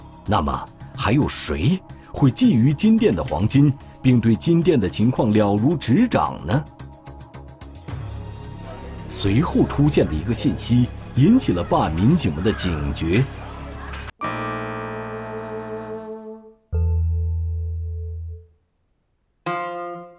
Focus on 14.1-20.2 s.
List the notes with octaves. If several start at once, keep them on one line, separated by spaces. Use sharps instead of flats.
A#1 A3 D#4 D6
E2 A4
F3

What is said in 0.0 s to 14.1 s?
那么还有谁会觊觎金店的黄金，并对金店的情况了如指掌呢？随后出现的一个信息引起了办案民警们的警觉。